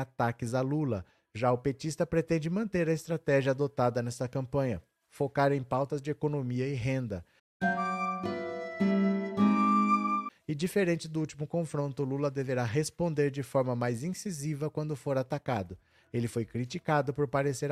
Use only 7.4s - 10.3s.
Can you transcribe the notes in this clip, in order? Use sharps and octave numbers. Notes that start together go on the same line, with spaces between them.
F#3 F5 G6
D6
F4 B4 E5
G3 A3 E4
G#3 C4 D#4 D6